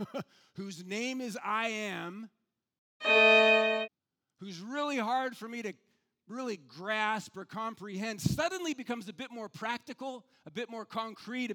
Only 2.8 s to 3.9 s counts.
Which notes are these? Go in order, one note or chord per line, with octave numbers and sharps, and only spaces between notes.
A3 D#5